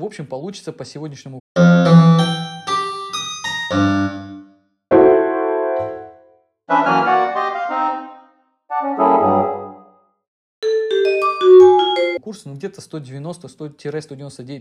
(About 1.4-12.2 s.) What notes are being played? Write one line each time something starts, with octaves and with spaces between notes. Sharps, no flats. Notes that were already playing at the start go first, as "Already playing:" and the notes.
F2
E3
G5
G4
D#6
A#5
G2
E4 F#4 A4 C5 F#5
F3 C#4 D4 B4 E5
E3 F#3 A#3 C#4 G#5 F6
A#3 F#4 D5 F#5
G4 D#5 C6
F5
C4 D#4
D5 F#5 A5
C#4
G3 A#3 C#4 E4 G#4 A4
G2 F#3 G3 G#4
A4
G4
D#5
D6
F#4
G#5
F4
C5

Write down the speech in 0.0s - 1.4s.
общем, получится по сегодняшнему